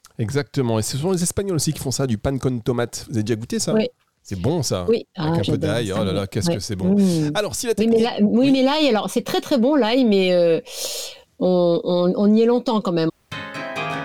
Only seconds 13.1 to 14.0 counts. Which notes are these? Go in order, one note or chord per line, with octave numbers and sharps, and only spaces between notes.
G#3 C#4 F#4 A4 C5
C4 D#4 E4 E5
D#3 F3 A#3 D#4 G#4 G5
C#3 A3 B3 C#4